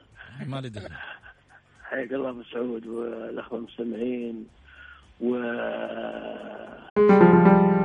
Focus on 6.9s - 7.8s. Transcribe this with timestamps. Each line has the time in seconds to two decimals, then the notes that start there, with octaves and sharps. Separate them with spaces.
6.96 G#3
7.09 G3
7.21 F3
7.33 F3
7.45 G3